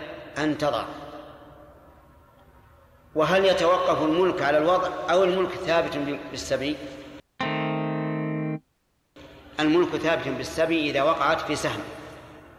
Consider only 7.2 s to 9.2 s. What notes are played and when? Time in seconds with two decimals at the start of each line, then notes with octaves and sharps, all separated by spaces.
7.41 D#3 A3 C4